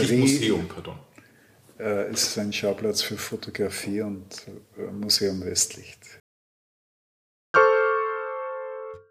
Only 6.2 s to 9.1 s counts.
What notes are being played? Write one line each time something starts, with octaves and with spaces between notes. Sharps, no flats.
A4 C5 C#6 D6 F6 G6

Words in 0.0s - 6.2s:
Das Westlichtmuseum, pardon. Äh, ist ein Schauplatz für Fotografie und äh, Museum Westlicht.